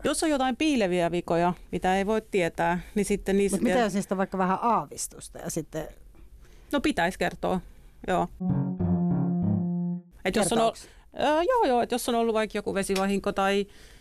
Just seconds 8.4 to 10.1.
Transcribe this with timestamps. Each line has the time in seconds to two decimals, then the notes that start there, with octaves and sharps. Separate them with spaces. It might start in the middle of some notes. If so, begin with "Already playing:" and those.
Already playing: F#3
8.49 C#3
8.80 F#2 F3
9.11 C#3
9.42 G#2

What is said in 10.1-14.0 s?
Et jos on ollut, äh, joo, joo, että jos on ollut vaikka joku vesivahinko tai,